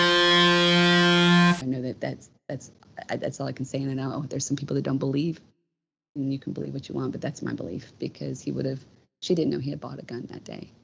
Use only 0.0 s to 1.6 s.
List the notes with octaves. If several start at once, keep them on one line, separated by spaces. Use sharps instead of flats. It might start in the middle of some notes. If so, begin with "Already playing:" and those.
Already playing: F3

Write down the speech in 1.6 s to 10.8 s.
I know that that's, that's, that's all I can say. And I know there's some people that don't believe and you can believe what you want, but that's my belief because he would have, she didn't know he had bought a gun that day.